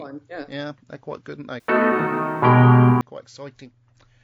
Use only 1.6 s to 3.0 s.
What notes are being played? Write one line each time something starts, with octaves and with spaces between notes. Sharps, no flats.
A3 B3 D#4 F#4 A4
D#3
B2 G#3 A#3 G4 A#4 G5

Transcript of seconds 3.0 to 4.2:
Quite exciting.